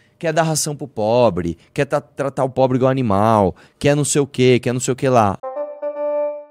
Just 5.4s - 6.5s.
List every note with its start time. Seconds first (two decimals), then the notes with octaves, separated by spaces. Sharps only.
5.43 C4
5.56 D4
5.82 D4
5.96 D4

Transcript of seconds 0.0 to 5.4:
Quer dar ração pro pobre, quer tra- tratar o pobre igual animal, quer não sei o que, quer não sei o que lá.